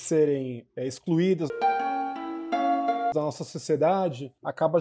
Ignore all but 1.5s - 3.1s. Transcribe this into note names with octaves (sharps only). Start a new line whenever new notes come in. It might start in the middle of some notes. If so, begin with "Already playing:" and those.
Already playing: F4 A#4
G5
C#4
E4
C#4 F5
A#4 F5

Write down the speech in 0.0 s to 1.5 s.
serem é, excluídas